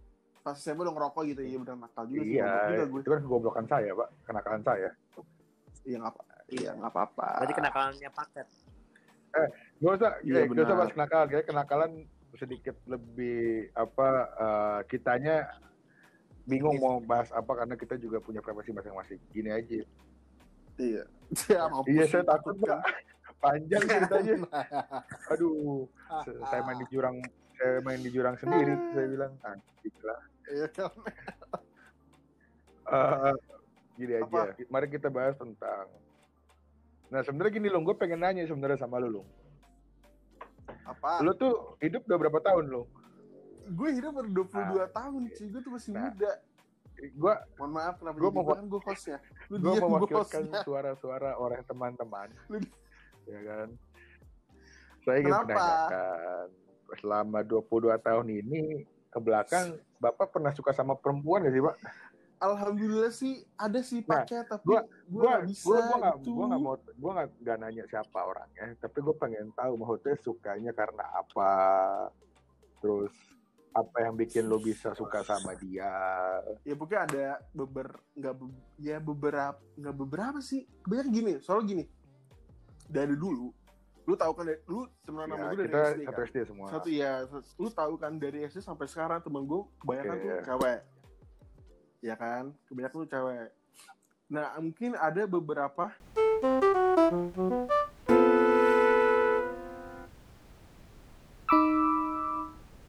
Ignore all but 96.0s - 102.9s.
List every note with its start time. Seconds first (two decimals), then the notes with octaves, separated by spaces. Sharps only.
96.17 A4
96.43 C4
96.61 G4
96.74 F#4
96.96 E4
97.11 F3
97.37 F#3
97.50 B3
97.69 D5
98.09 B3 C4 F4 A4 B4
101.49 D#4 B5 D6 E6